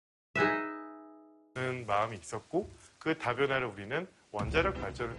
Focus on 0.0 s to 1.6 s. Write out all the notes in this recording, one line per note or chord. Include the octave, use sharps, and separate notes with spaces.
D#4 G#4 B4 E5